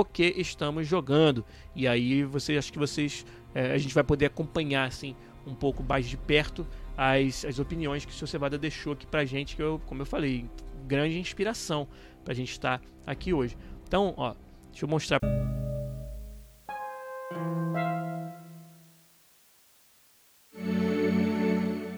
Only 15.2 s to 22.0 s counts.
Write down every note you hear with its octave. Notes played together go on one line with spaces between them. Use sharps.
G#1 C3 G#3 D5 D#5
C5 G#5
E3 F3
E5 F5
F#2 F#3 A3 D4 A4 C#7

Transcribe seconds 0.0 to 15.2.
que estamos jogando. E aí você acho que vocês é, a gente vai poder acompanhar assim um pouco mais de perto as, as opiniões que o Sr. Cebada deixou aqui pra gente, que eu, como eu falei, grande inspiração pra gente estar aqui hoje. Então, ó, deixa eu mostrar